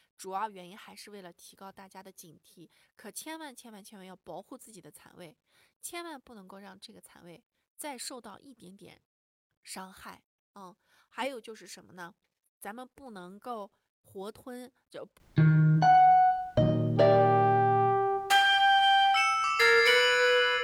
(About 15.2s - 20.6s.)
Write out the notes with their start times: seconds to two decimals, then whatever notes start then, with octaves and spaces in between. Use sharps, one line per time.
15.38 D#3
15.82 F#5
16.57 A#2 D#3 F#3 D#5
16.99 G4 A#4 D5 E5
18.30 G5
19.14 E6 C#7 E7
19.44 D6
19.59 A#4 G#6 A6 C7
19.85 B4 C#7 D7 F#7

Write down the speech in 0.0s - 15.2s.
主要原因还是为了提高大家的警惕，可千万千万千万要保护自己的残胃，千万不能够让这个残胃再受到一点点伤害。嗯，还有就是什么呢？咱们不能够活吞，就